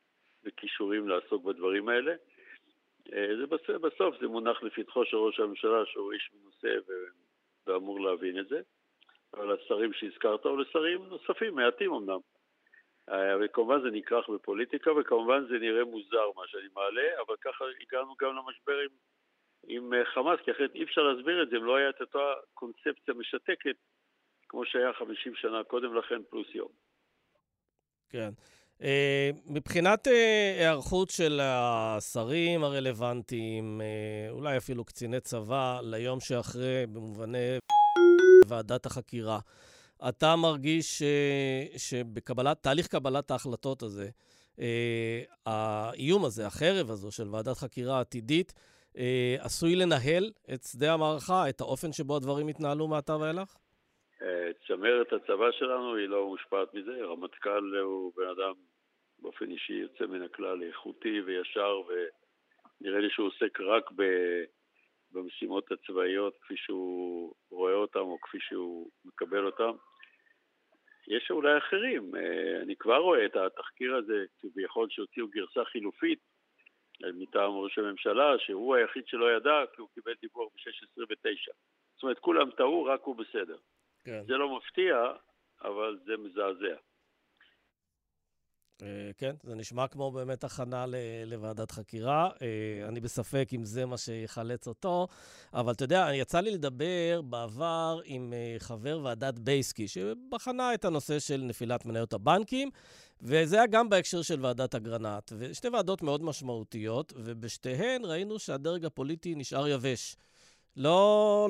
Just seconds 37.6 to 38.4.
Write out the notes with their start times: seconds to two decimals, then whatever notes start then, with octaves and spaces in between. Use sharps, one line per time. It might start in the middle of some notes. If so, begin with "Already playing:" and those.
37.70 G#5
37.96 F4
38.19 F#4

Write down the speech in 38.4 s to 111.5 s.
ועדת החקירה, אתה מרגיש שבקבלת, תהליך קבלת ההחלטות הזה, האיום הזה, החרב הזו של ועדת חקירה עתידית, עשוי לנהל את שדה המערכה, את האופן שבו הדברים יתנהלו מעתה ואילך? צמרת הצבא שלנו היא לא מושפעת מזה, רמטכ"ל הוא בן אדם באופן אישי יוצא מן הכלל איכותי וישר, ונראה לי שהוא עוסק רק ב... במשימות הצבאיות כפי שהוא רואה אותם או כפי שהוא מקבל אותם. יש אולי אחרים, אה, אני כבר רואה את התחקיר הזה, כביכול שהוציאו גרסה חילופית מטעם ראש הממשלה, שהוא היחיד שלא ידע כי הוא קיבל דיווח ב-16 ו-9. זאת אומרת, כולם טעו, רק הוא בסדר. כן. זה לא מפתיע, אבל זה מזעזע. אה, כן, זה נשמע כמו באמת הכנה לוועדת חקירה. אה, אני בספק אם זה מה שיחלץ אותו, אבל אתה יודע, יצא לי לדבר בעבר עם אה, חבר ועדת בייסקי, שבחנה את הנושא של נפילת מניות הבנקים, וזה היה גם בהקשר של ועדת אגרנט. ושתי ועדות מאוד משמעותיות, ובשתיהן ראינו שהדרג הפוליטי נשאר יבש. לא,